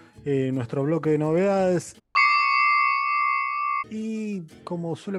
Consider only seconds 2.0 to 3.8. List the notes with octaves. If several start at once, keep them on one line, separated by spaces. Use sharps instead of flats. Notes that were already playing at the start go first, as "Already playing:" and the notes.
C#6 D6 C7 C#7